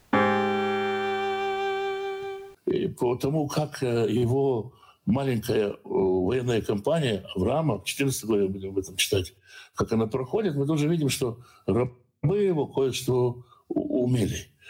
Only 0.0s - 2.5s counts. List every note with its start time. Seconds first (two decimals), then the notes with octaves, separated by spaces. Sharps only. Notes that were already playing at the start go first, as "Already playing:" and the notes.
0.13 G#2 G4